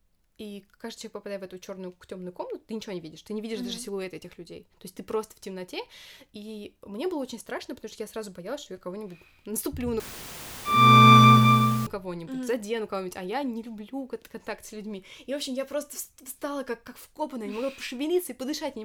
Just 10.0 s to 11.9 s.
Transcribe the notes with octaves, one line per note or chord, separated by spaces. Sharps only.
B2 A3 D6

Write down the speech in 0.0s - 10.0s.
И каждый человек, попадая в эту черную темную комнату, ты ничего не видишь. Ты не видишь mm-hmm. даже силуэт этих людей. То есть ты просто в темноте. И мне было очень страшно, потому что я сразу боялась, что я кого-нибудь наступлю на